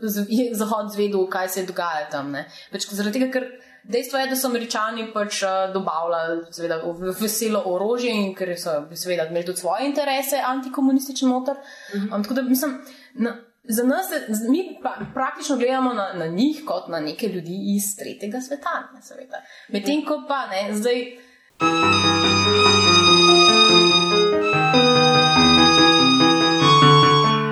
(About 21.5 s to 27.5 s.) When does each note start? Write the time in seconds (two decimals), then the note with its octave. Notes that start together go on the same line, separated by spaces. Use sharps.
21.61 E3 E6
21.83 G2
21.93 D#6
22.04 E3
22.24 G2 D#6
22.45 G#3
22.55 D#6
22.66 G2
22.86 F3
23.07 F3
23.28 F4
23.48 A3
23.69 F3
23.91 F3
24.11 G#3
24.32 D#4
24.43 E6
24.53 D#3
24.74 B3 D#6
24.95 D#3
25.15 D#3
25.36 E2
25.57 E3
25.78 E3
25.98 C3
26.20 E3
26.41 E3
26.61 D3 C#6
26.82 D3
27.03 D3
27.24 A3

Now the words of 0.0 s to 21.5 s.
je Zahod zvedel, kaj se je dogajalo tam. ne. Pač, zaradi tega, ker dejstvo je, da so američani pač uh, dobavljali seveda, veselo orožje in ker so seveda imeli tudi svoje interese antikomunistične noter. Um, tako da mislim, na, za nas, mi pa, praktično gledamo na, na njih kot na neke ljudi iz tretjega sveta. Ne, seveda. Medtem ko pa ne, zdaj.